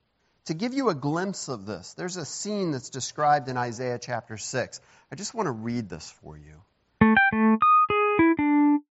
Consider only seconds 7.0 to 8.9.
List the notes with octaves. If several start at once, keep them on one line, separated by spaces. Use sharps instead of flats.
A3
G5
A3
D#6
G#4
E4
D4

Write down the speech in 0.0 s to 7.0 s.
To give you a glimpse of this, there's a scene that's described in Isaiah chapter 6. I just want to read this for you